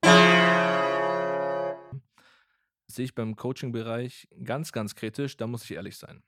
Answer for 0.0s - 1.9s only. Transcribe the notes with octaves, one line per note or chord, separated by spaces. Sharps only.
C#3 F3 E4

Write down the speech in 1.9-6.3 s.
Mhm sehe ich beim Coaching-Bereich ganz, ganz kritisch, da muss ich ehrlich sein.